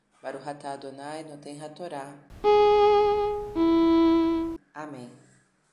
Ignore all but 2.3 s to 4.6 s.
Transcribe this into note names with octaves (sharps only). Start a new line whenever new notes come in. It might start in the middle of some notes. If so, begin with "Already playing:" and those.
G#4
E4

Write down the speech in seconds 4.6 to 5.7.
Amém.